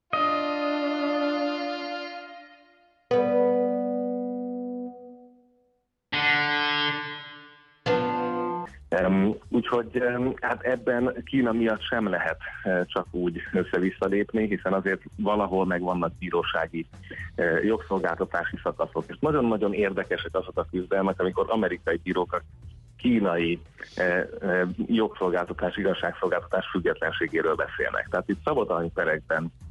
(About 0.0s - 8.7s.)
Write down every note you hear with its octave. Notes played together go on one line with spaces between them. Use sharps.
D4 F4 D#5
G3 B3 B4
D3
F3 B3 D4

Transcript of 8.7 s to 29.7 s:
Um, úgyhogy um, hát ebben Kína miatt sem lehet uh, csak úgy össze-vissza lépni, hiszen azért valahol meg vannak bírósági uh, jogszolgáltatási szakaszok, és nagyon-nagyon érdekesek azok a küzdelmek, amikor amerikai bírók a kínai uh, jogszolgáltatás, igazságszolgáltatás függetlenségéről beszélnek. Tehát itt szabadalmi perekben